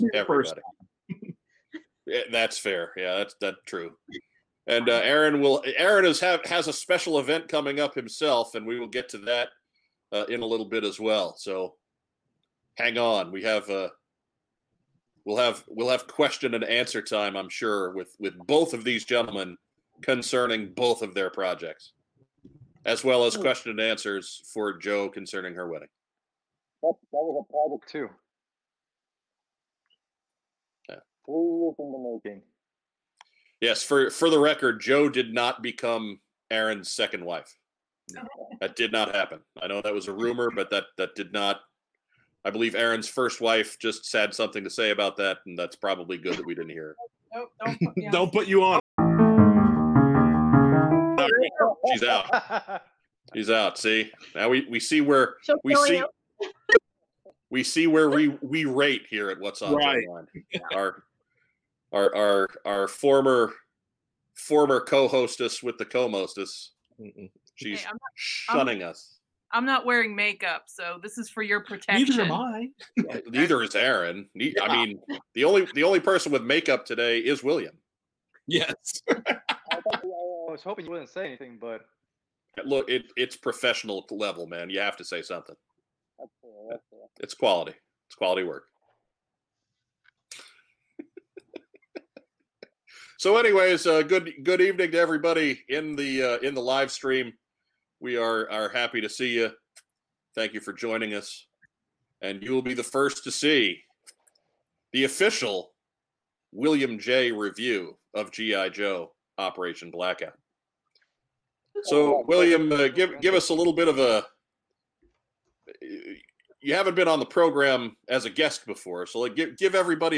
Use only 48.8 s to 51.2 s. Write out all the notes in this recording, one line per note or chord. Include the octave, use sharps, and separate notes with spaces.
A1
A3
G#2
D#2
D#2
C#3
D#2
D#2
C#3
D#3
E4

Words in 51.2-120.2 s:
Oh, Ira. She's out. She's out. See now we, we see where She'll we see you. we see where we we rate here at what's on Right. Joe Our our our our former former co-hostess with the co-mostess. Mm-mm. She's Hey, I'm shunning us. I'm not wearing makeup, so this is for your protection. Neither am I. Neither is Aaron. Ne- I mean, the only the only person with makeup today is William. Yes. I was hoping you wouldn't say anything, but Look, it, it's professional level, man. You have to say something. that's fair. That's fair. It's quality. It's quality work. so, anyways, uh, good good evening to everybody in the uh, in the live stream. We are are happy to see you. Thank you for joining us, and you will be the first to see the official William J. review of GI Joe Operation Blackout. So, William, uh, give give us a little bit of a. You haven't been on the program as a guest before, so like give give everybody